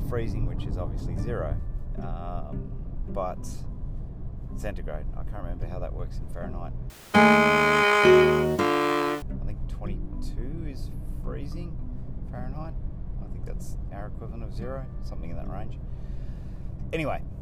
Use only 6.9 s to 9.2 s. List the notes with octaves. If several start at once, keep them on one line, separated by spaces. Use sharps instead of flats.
D#2 G#3 A3 G#5
D#2 F#4
D3 F4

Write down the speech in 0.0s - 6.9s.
freezing, which is obviously zero. Um, but centigrade, I can't remember how that works in Fahrenheit.